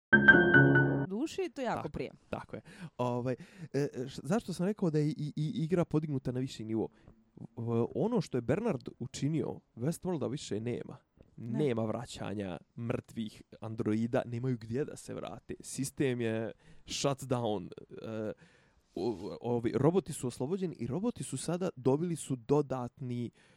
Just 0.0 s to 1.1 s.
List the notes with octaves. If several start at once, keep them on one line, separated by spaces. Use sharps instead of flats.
C#2 G6
G6
F3 F#6
C#3 F#6
C#3 F#6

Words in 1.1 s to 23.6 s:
duši, to jako tako, prije. Tako je. Ovaj e, š, zašto sam rekao da je i, i, igra podignuta na viši nivo? Ono što je Bernard učinio, Westworlda više nema. Ne. Nema vraćanja mrtvih androida, nemaju gdje da se vrate. Sistem je shut down. Uh, ovi roboti su oslobođeni i roboti su sada dobili su dodatni